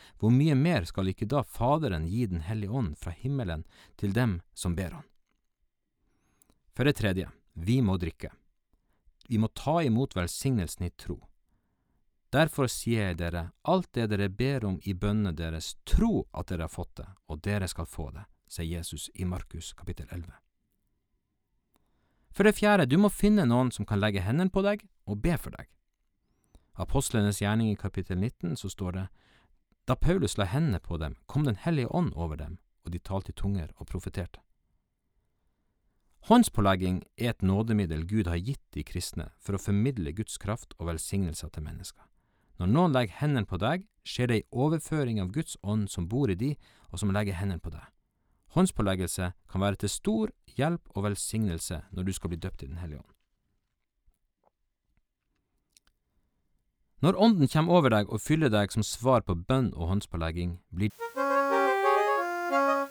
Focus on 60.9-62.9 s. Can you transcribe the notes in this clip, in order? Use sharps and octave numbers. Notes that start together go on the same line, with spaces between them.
A#4
C#4 C5
C5
C#5
G4 A#4
C5
G#4 C#5
D#5
C#5
F4
C#4 F5
D#5